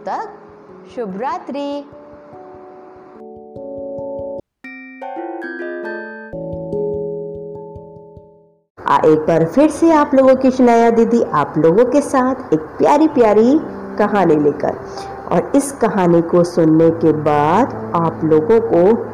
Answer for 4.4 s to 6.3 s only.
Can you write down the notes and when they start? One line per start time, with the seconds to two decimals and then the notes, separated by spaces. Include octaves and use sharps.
4.64 C4 A#6 D7
5.01 C5 C#5 F#5 G5 A5
5.16 E4 F4 A#4
5.42 C4 G6 G#6
5.59 F4 G#4 D#5
5.83 A3 A4 D5 A5 G6 A6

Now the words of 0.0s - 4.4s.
तक शुभ रात्रि।